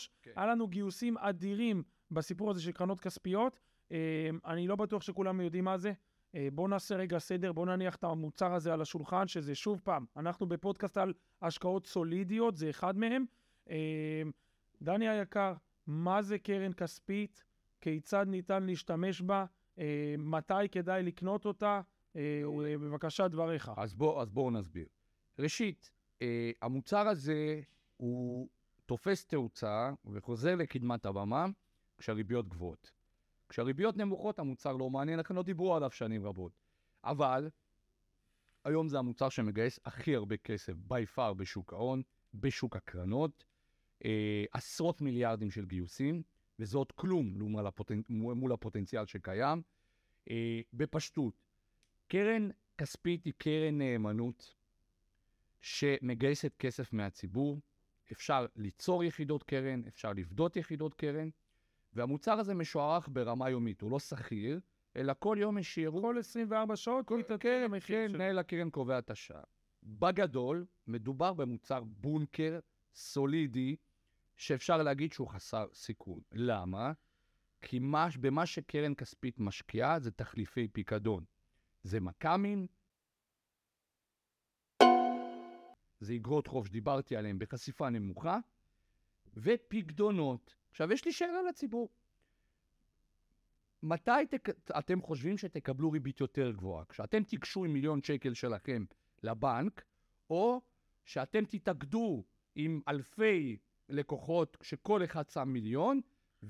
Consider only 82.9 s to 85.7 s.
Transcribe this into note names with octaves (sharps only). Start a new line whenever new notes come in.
B3 F4 F#5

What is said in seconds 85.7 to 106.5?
זה אגרות חוב שדיברתי עליהן בחשיפה נמוכה, ופיקדונות. עכשיו, יש לי שאלה לציבור. מתי תק... אתם חושבים שתקבלו ריבית יותר גבוהה? כשאתם תיגשו עם מיליון שקל שלכם לבנק, או שאתם תתאגדו עם אלפי לקוחות שכל אחד שם מיליון,